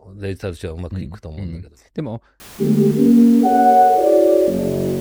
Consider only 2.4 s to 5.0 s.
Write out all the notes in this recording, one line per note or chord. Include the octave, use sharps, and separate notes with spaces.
D3 F#3 G#3 A3 B3 G4
A#3 C#4 A#4
G4 A4 A#4 C#5 F#5
E4 F#4 G#4 C#5 D5
F#1